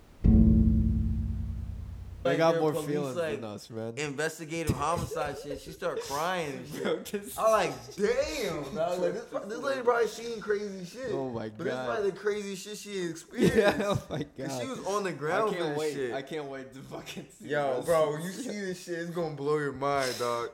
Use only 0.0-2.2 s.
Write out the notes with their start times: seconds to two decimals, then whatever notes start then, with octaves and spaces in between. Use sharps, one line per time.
0.24 F#1 B1 E2 A2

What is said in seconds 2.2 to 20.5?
They got more police, feelings like, than us, man. Investigative homicide shit. She started crying. Bro, this- I like, damn, dog. Like this, this lady probably seen crazy shit. Oh my god. But this is probably the crazy shit she experienced. Yeah, oh my god. She was on the ground I can't wait. shit. I can't wait to fucking see. Yo, rest bro, when you see this shit, it's gonna blow your mind, dog.